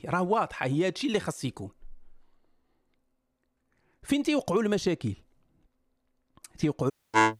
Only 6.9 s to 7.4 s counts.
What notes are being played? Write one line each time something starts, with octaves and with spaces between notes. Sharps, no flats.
A2